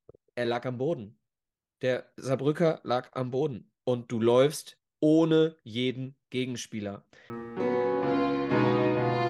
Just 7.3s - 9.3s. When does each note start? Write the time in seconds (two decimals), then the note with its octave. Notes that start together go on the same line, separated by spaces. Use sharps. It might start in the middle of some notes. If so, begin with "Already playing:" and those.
Already playing: A#2
7.56 F#3 B3 C#4
8.02 C#2 F4
8.49 B2 G#3 B3 D#4 F#4
8.96 B2 F4